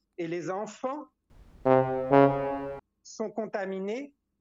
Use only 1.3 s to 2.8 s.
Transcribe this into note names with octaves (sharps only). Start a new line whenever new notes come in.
C3
C#3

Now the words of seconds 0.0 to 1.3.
et les enfants